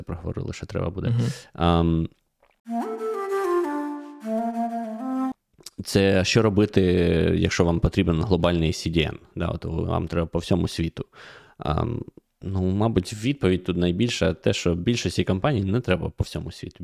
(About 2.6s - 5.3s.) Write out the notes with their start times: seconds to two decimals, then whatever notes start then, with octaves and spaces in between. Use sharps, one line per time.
2.67 A#3
2.83 A4
2.98 A4
3.14 G4
3.29 G4
3.45 F4
3.61 F4
3.64 D4
4.22 A3
4.38 A#3
4.54 A#3
4.70 A#3
4.85 A3
5.00 C4